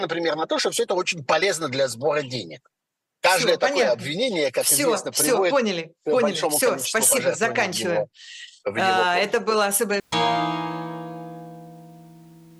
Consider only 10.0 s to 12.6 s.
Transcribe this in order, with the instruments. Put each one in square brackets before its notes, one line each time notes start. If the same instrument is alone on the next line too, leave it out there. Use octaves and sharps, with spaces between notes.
[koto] E3 A#3 D#4 C#5 F5 G#5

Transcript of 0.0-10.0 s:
например, на то, что все это очень полезно для сбора денег. Каждое все, такое понятно. обвинение, как все, известно, все, приводит поняли, к поняли. Все, спасибо, заканчиваем. А, это было особое